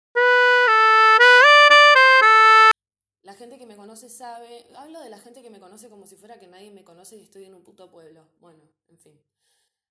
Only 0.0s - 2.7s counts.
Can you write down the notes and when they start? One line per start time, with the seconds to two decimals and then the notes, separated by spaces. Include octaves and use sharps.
0.16 B4
0.68 A4
1.20 B4
1.45 D5
1.70 D5
1.95 C5
2.22 A4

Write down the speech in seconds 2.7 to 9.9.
La gente que me conoce sabe, hablo de la gente que me conoce como si fuera que nadie me conoce y estoy en un puto pueblo. Bueno, en fin.